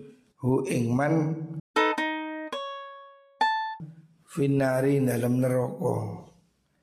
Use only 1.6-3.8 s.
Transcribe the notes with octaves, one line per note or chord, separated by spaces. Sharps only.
D#4 A4 B4
D#4
C#5
A5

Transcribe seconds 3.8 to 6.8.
finari dalam neraka